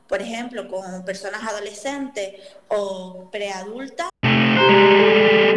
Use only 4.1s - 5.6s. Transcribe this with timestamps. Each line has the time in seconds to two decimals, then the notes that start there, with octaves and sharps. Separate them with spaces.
4.24 C3 A3
4.57 G4 C5 A#5 F#6
4.69 G3 G#3
4.99 A4